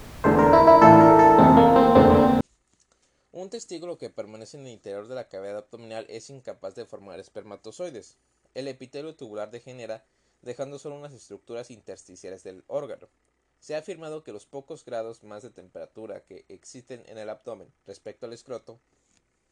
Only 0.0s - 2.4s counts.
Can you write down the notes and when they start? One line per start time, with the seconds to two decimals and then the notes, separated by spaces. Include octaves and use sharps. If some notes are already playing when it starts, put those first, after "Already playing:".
0.24 E2 D3 A3 D4 C5
0.39 A#4
0.53 E4
0.67 E4
0.81 A2 E3 A3 D4 F4 A4
1.00 A#4
1.19 A4
1.38 F2 C3 E3 A3 C4
1.57 A#3
1.76 C4
1.95 F1 E2 D3 A3 C4 D4
2.15 C4